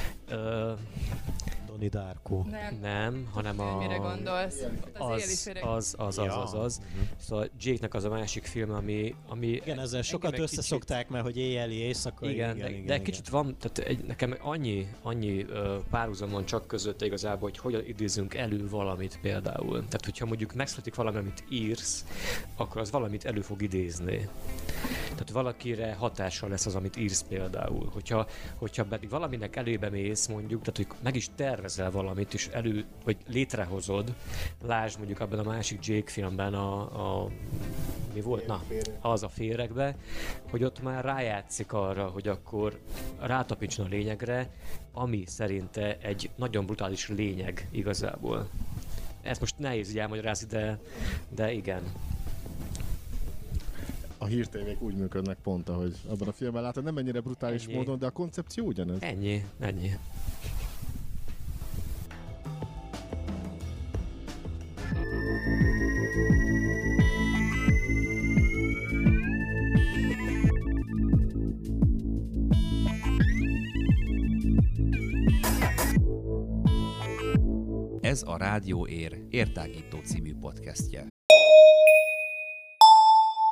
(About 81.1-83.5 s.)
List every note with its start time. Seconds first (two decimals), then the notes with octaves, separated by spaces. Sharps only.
81.30 D#5
81.87 D#7
82.81 A5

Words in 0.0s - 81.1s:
uh, Donnie Darko. Nem, nem hanem a... Mire gondolsz? Az, az, az, az, az, az, az. Uh-huh. Szóval Jake-nek az a másik film, ami... ami igen, ezzel sokat összeszokták, kicsit... mert hogy éjjeli, éjszaka. Igen, igen, de, igen, de igen. kicsit van, tehát egy, nekem annyi, annyi párhuzam van csak között igazából, hogy hogyan idézünk elő valamit például. Tehát, hogyha mondjuk megszületik valami, amit írsz, akkor az valamit elő fog idézni. Tehát valakire hatással lesz az, amit írsz például. Hogyha, hogyha pedig valaminek elébe mész, mondjuk, tehát hogy meg is tervezel valamit, és elő, vagy létrehozod, lásd mondjuk abban a másik Jake filmben a, a mi volt? Na, az a féregbe, hogy ott már rájátszik arra, hogy akkor rátapítson a lényegre, ami szerinte egy nagyon brutális lényeg igazából. Ezt most nehéz így elmagyarázni, de, de igen a hírtévék úgy működnek pont, ahogy abban a filmben látod. Nem ennyire brutális ennyi. módon, de a koncepció ugyanez. Ennyi, ennyi. Ez a Rádió Ér értágító című podcastje.